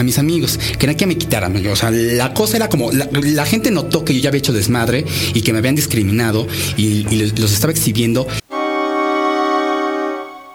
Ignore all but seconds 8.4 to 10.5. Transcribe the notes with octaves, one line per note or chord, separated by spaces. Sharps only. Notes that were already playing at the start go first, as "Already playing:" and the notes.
C#4 D#4 G4 F#5 C#6